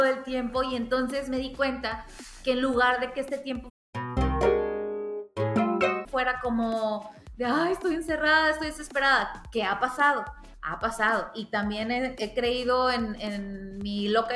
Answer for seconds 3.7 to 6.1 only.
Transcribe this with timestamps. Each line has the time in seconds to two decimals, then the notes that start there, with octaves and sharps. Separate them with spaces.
3.95 B2
4.17 C2 D#3 C4
4.41 G#3 D4 F#4 G4 A#4 D#5
5.37 A2 G#4
5.56 G3 A3 F4 E6
5.81 F#4 C5 D#5 E6 C#7 E7